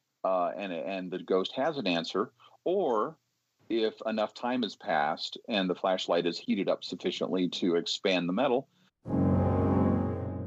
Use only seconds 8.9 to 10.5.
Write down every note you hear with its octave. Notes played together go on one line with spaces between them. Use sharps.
F#1 B1 F#2 A#2 G#3 C4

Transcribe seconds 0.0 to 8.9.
uh, and, and the ghost has an answer, or if enough time has passed and the flashlight is heated up sufficiently to expand the metal,